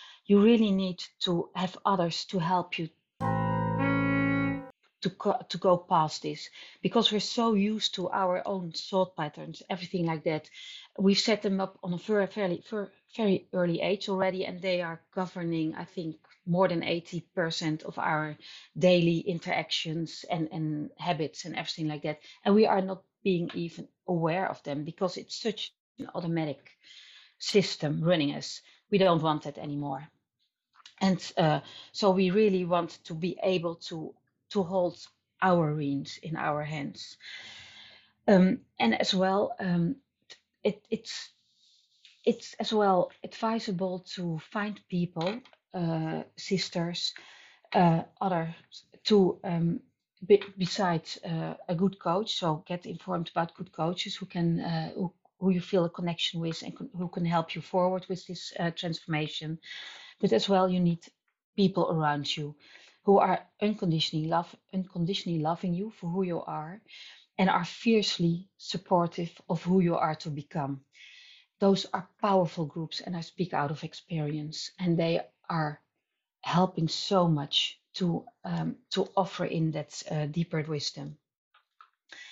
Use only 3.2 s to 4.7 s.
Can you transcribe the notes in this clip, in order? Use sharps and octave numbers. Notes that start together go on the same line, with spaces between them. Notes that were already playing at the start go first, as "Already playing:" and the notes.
A1 C4 B4 A#5
C#4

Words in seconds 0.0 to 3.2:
You really need to have others to help you